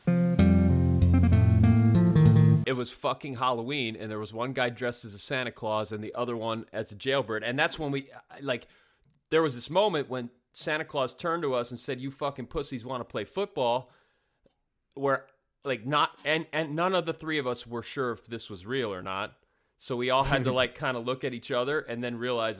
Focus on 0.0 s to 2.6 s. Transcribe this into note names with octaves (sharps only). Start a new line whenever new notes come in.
C3 F3
F2 G3
C3
F2
C4
A#3
A2 A3
A2 A#3
A2 F3
D#3
A2
D#3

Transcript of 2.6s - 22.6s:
It was fucking Halloween, and there was one guy dressed as a Santa Claus and the other one as a jailbird. And that's when we like. There was this moment when Santa Claus turned to us and said, "You fucking pussies want to play football," where like not and and none of the three of us were sure if this was real or not. So we all had to like kind of look at each other and then realize